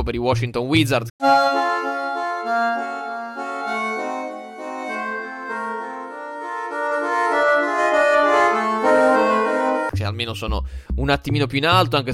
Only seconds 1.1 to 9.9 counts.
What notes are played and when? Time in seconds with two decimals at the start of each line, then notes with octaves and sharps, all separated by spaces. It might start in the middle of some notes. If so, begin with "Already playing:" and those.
1.22 C#4 F5
1.54 F4 A4
1.83 C#4
2.15 F4 A4
2.45 A#3 F5
2.75 C#4 F#4 A4
3.05 A#3
3.36 C#4 F#4 A4
3.66 A3 F#5
3.96 C4 D#4 F#4
4.27 A3
4.58 C4 D#4 F#4
4.87 A3 C5
5.18 C4 F4 A4
5.48 A3 A#4
5.79 C4 F4 A4
6.10 D4
6.40 F4 A4
6.70 D4 A#4
6.91 A#4
7.01 F4 A4
7.11 A#4
7.31 D4 E5
7.46 E5
7.61 F4 E5
7.67 G#4
7.77 D#5
7.92 D4 D#5
8.12 D5
8.23 F4 G#4
8.32 A4
8.53 A3 A4
8.83 C4 D#4 A#4
9.13 A3 C5
9.28 B4
9.44 C4 D#4 A#4
9.59 B4
9.74 A#4